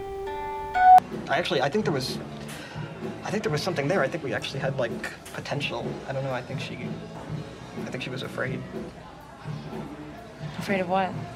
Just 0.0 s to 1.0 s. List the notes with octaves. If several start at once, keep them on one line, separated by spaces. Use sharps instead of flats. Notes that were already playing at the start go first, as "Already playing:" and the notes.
Already playing: G4
D4
B3 F#5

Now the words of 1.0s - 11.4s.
I actually, I think there was, I think there was something there. I think we actually had like potential. I don't know. I think she, I think she was afraid. Afraid of what?